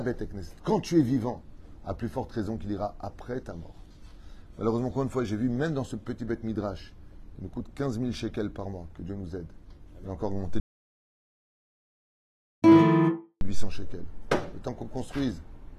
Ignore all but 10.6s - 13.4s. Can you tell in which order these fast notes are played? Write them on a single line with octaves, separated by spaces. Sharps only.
E4 G#3 D#3 F3 A3